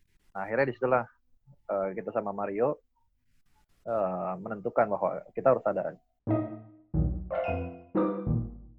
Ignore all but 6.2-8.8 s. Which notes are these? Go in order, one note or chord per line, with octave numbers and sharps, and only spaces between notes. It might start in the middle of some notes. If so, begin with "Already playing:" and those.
A2 D#4 D#5
A#1 D#2 A#2 D#3 F#3
C5 D5 E5 F5
F2 B4 F5 D#7
G3 D#4 F4 B4 D6
G#1 A#2 D#3